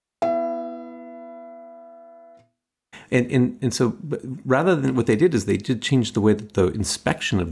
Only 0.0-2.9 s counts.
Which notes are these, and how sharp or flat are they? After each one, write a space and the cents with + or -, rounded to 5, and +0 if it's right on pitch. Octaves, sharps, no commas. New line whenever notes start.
B3 +0 E4 +0 E5 +35